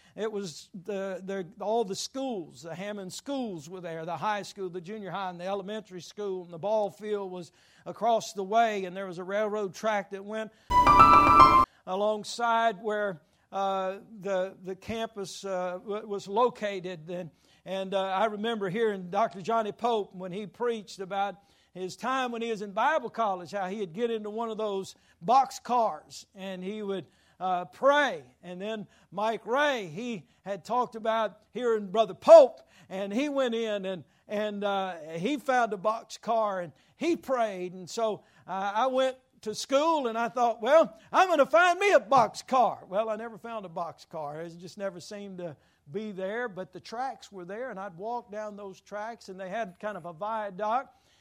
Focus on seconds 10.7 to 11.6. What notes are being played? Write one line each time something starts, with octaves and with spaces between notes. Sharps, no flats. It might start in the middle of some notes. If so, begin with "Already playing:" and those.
Already playing: B5
D6
E6
D6
D6
C6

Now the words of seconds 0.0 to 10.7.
it was the, the, all the schools, the Hammond schools were there the high school, the junior high, and the elementary school. And the ball field was across the way, and there was a railroad track that went